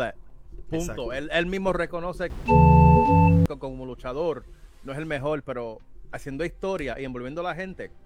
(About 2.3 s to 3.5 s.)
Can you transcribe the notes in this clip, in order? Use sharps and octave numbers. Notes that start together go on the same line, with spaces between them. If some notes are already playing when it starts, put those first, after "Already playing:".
D#2 C#3 E3 A5
F#2 E3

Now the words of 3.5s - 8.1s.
que como luchador no es el mejor, pero haciendo historia y envolviendo a la gente.